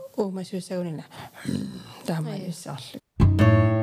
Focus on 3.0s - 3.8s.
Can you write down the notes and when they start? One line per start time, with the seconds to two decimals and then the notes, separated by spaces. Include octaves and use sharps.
3.20 F#2 D#4
3.39 A2 C#5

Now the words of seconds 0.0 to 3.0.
уумасуусагунина таамаалиссаарлу